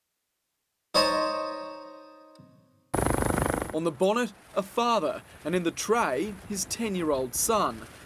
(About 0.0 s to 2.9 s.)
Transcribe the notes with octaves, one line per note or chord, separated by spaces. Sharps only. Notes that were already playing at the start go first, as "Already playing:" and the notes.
D#4 C5 C#5 D#5 A5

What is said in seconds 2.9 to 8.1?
On the bonnet, a father, and in the tray, his 10 year old son